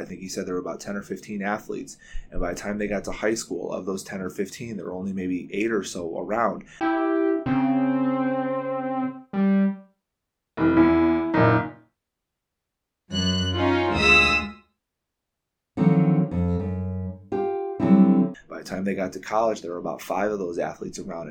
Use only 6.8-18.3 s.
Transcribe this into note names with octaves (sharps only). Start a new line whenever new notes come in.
E4 G4
C#3 C4
G3
F1 E3
E2 E4
F#1 A#2 D#4
F#2 F#6
C#4 D#4 F4
D2 G#3 F4 D#6 E6 B6
D3 D#3 F3 F#3 C4
F2
F#2
F4 G4
D3 F#3 G3 C4 D#4 E4